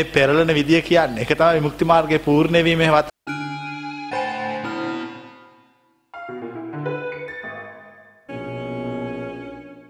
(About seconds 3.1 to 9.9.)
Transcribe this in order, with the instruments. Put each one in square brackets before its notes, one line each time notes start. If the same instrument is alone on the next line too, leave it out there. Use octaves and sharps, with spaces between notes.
[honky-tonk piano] D3 [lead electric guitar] G#4 [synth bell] F6 F#6 D7
[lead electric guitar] A2 [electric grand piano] C5 F#5 [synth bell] G#5 B5 A6
[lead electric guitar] B2 [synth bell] C4 E4 F6
[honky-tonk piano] F5
B2
A#2
E4
D3
B4
C#7
A6
G#1
[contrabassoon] A#1 [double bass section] B2 [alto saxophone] C#4